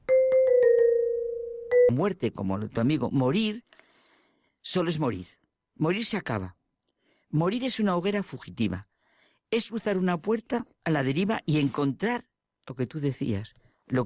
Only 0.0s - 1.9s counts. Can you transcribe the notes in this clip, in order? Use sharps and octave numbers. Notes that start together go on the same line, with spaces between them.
C5
C5
B4
A#4
A#4
B4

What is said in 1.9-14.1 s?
muerte, como tu amigo. Morir solo es morir. Morir se acaba. Morir es una hoguera fugitiva. Es cruzar una puerta a la deriva y encontrar lo que tú decías, lo